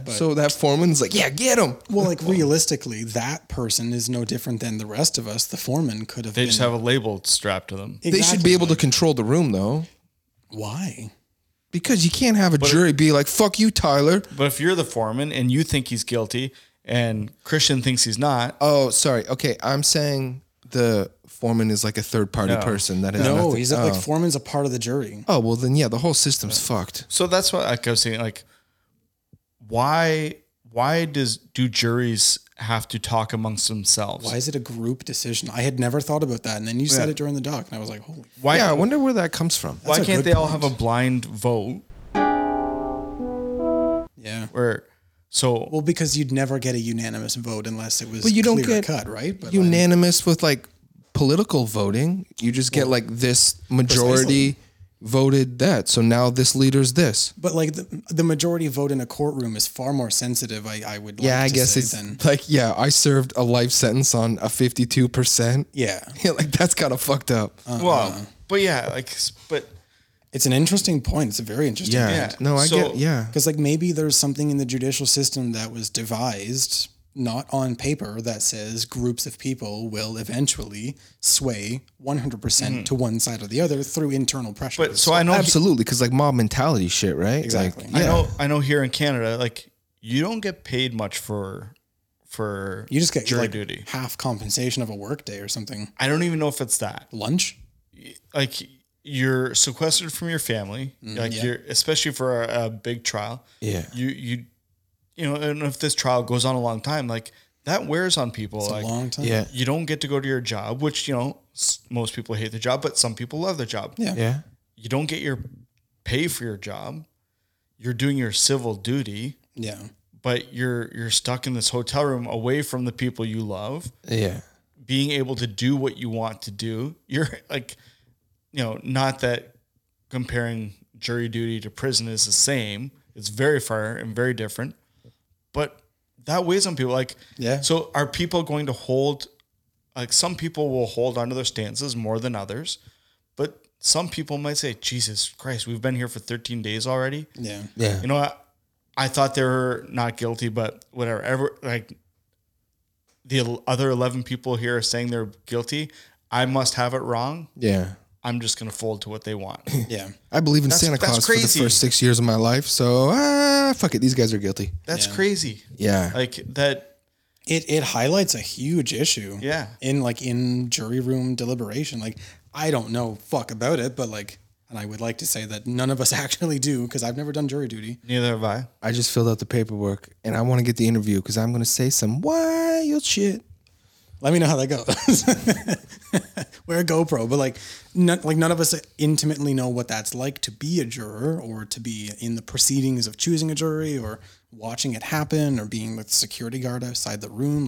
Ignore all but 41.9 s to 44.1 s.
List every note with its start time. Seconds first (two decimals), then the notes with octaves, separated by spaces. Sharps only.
42.15 C3 D4 G4 G#4
43.19 B3
43.59 E4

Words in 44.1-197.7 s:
Yeah. Where So Well, because you'd never get a unanimous vote unless it was But you don't clear get cut, right? But like- unanimous with like political voting. You just get like this majority voted that. So now this leader's this. But like the, the majority vote in a courtroom is far more sensitive. I, I would like Yeah, I to guess say it's than like yeah, I served a life sentence on a fifty-two percent. yeah. Yeah, like that's kind of fucked up. Uh-huh. well, but yeah, like but It's an interesting point. It's a very interesting. yeah. yeah. no, I So- get yeah. Because like maybe there's something in the judicial system that was devised not on paper that says groups of people will eventually sway 100% to one side or the other through internal pressure. Mm-hmm. but so I know Absolutely, because like mob mentality shit, right? Exactly. Like, I know I know here in Canada, like you don't get paid much for for you just get jury like duty. half compensation of a workday or something. I don't even know if it's that. Lunch? Like you're sequestered from your family, like yeah. you're especially for a, a big trial. Yeah. You you you know, and if this trial goes on a long time, like that wears on people. It's like a long time. Yeah. you don't get to go to your job, which you know most people hate the job, but some people love their job. Yeah. Yeah. You don't get your pay for your job. You're doing your civil duty. Yeah. but you're you're stuck in this hotel room away from the people you love Yeah. being able to do what you want to do you're like you know not that comparing jury duty to prison is the same it's very far and very different but that weighs on people like Yeah. so are people going to hold like some people will hold onto their stances more than others but some people might say jesus christ we've been here for 13 days already Yeah. Yeah. you know, I, I thought they were not guilty, but whatever. Ever like the other eleven people here are saying they're guilty. I must have it wrong. Yeah. I'm just gonna fold to what they want. Yeah. I believe in That's- Santa that's Claus for crazy. the first six years of my life. So ah, fuck it. These guys are guilty. That's crazy. Yeah. Like that. It it highlights a huge issue. Yeah. In like in jury room deliberation. Like I don't know fuck about it, but like and I would like to say that none of us actually do because I've never done jury duty. Neither have I. I just filled out the paperwork and I want to get the interview because I'm going to say some wild shit. Let me know how that goes. Wear a GoPro, but like, none, like none of us intimately know what that's like to be a juror or to be in the proceedings of choosing a jury or watching it happen or being with the security guard outside the room.